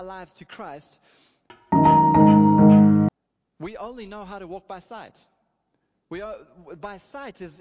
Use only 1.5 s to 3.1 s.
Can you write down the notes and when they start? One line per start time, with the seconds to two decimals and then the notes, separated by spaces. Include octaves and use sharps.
1.72 F#2 D#3 A#5
1.85 A#5
2.14 G#2 D#3 A#5
2.58 G#2 D#3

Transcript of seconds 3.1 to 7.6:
we only know how to walk by sight. We are, by sight is,